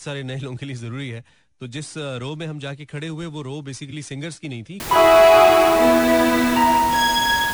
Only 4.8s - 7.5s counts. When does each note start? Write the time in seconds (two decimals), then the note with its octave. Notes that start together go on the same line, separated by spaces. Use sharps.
4.91 E4 F#4 G#4 E5 B5
5.78 B3 E4
6.56 A#5
6.93 G#6